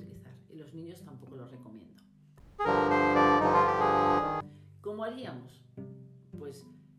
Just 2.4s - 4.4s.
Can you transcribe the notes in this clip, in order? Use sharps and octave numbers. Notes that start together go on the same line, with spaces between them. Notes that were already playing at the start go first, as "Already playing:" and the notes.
G#4
G2 D3 F3 A#4
C5
D5
G2 D3 F3 D#4
F4
G4
G#4
D#3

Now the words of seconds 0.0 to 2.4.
utilizar y los niños tampoco lo recomiendo.